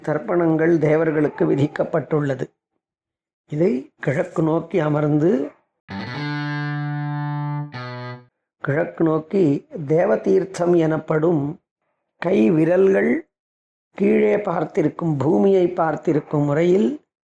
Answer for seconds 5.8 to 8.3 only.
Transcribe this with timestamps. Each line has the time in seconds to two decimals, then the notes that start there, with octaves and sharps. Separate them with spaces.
5.90 G2
5.99 A2
6.07 B2
6.14 D3
7.74 B2